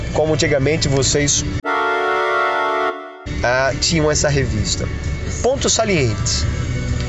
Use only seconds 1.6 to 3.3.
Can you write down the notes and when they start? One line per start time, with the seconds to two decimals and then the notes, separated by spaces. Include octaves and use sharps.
1.65 D4 F#4 A4 A#4 E5 F5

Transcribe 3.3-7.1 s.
ah, tinham essa revista. Pontos salientes.